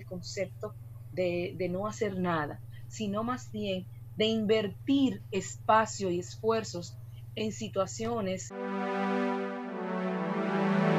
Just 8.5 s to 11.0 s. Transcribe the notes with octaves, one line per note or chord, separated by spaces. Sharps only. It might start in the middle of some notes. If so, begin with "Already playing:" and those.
Already playing: G3 B3
F#3 A3
E3 G3
F#3 A3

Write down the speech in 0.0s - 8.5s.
concepto de, de no hacer nada, sino más bien de invertir espacio y esfuerzos en situaciones,